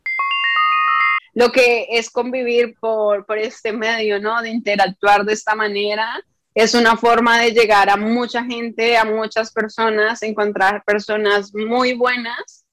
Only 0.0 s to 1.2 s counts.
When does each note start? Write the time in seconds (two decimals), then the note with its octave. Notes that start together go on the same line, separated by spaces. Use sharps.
0.06 C7
0.19 C#6
0.31 F7
0.44 A#6
0.56 D#6
0.72 D#7
0.88 E6
1.00 C7